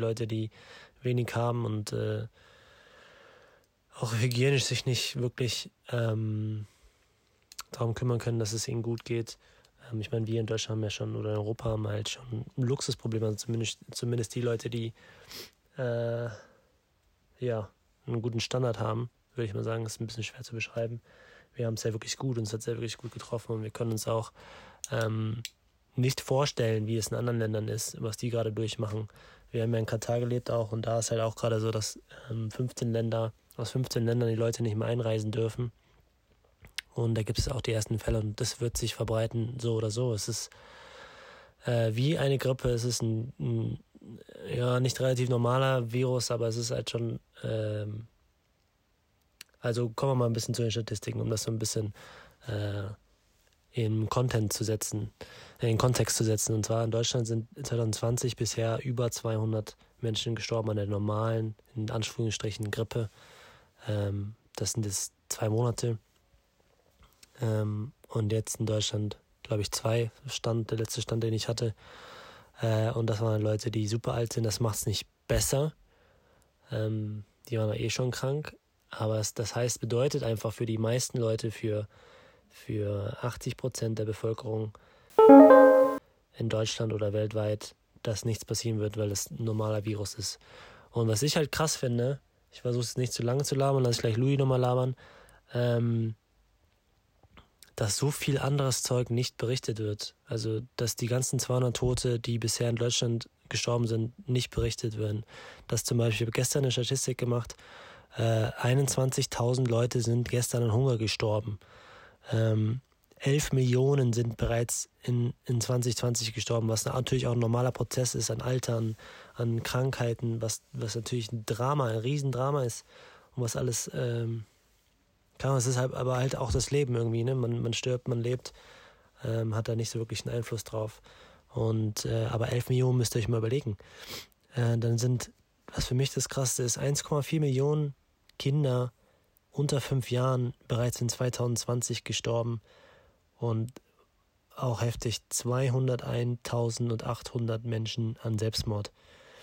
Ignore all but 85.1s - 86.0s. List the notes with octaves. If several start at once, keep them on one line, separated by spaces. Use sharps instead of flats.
A4
C#4
D#5
C5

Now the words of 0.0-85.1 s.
Leute, die wenig haben und äh, auch hygienisch sich nicht wirklich ähm, darum kümmern können, dass es ihnen gut geht. Ähm, ich meine, wir in Deutschland haben ja schon oder in Europa haben halt schon ein Luxusproblem, also zumindest, zumindest die Leute, die äh, ja einen guten Standard haben, würde ich mal sagen, ist ein bisschen schwer zu beschreiben. Wir haben es ja wirklich gut, uns hat es ja wirklich gut getroffen und wir können uns auch ähm, nicht vorstellen, wie es in anderen Ländern ist, was die gerade durchmachen. Wir haben ja in Katar gelebt auch und da ist halt auch gerade so, dass ähm, 15 Länder, aus 15 Ländern die Leute nicht mehr einreisen dürfen. Und da gibt es auch die ersten Fälle und das wird sich verbreiten, so oder so. Es ist äh, wie eine Grippe, es ist ein, ein, ja, nicht relativ normaler Virus, aber es ist halt schon, ähm, also kommen wir mal ein bisschen zu den Statistiken, um das so ein bisschen äh, in Content zu setzen, äh, in Kontext zu setzen. Und zwar in Deutschland sind 2020 bisher über 200 Menschen gestorben an der normalen, in Anführungsstrichen, Grippe. Ähm, das sind jetzt zwei Monate. Ähm, und jetzt in Deutschland, glaube ich, zwei Stand, der letzte Stand, den ich hatte. Äh, und das waren Leute, die super alt sind. Das macht es nicht besser. Ähm, die waren eh schon krank. Aber es, das heißt, bedeutet einfach für die meisten Leute, für für 80 Prozent der Bevölkerung